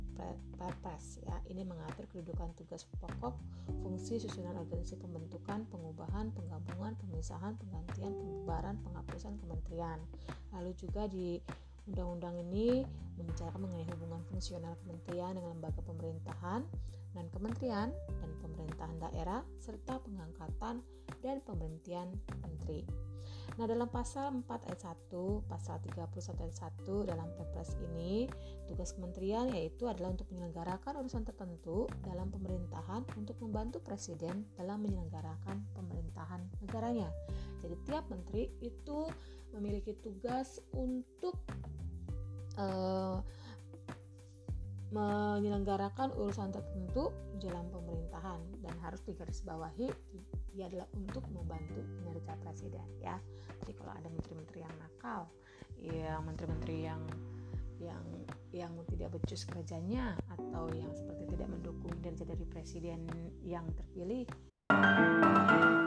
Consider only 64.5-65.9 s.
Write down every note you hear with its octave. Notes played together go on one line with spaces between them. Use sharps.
G2 F6
G6
E3 A3
G2 E6
E6
E3 A3 F6
F6